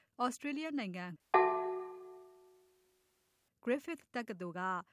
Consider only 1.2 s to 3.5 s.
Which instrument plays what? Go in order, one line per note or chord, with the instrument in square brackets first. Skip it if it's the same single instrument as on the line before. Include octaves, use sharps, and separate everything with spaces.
[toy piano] F#4 A4 E5 F#5 A5 D6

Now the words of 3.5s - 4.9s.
Griffith တက္ကသိုလ်က